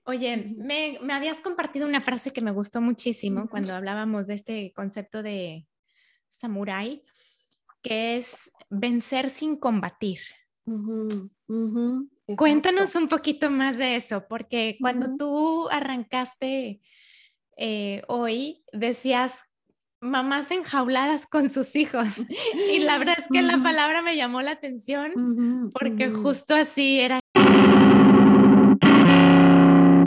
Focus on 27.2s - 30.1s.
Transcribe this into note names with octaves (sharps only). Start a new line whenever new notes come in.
G3 G#3 C4 C#4 F#4 G4
F#3 G3 A3 C#4 D#4
F3 C#4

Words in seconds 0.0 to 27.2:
Oye, me, me, habías compartido una frase que me gustó muchísimo cuando hablábamos de este concepto de samurái, que es vencer sin combatir. Cuéntanos un poquito más de eso, porque cuando tú arrancaste eh, hoy, decías mamás enjauladas con sus hijos. Y la verdad es que la palabra me llamó la atención porque justo así era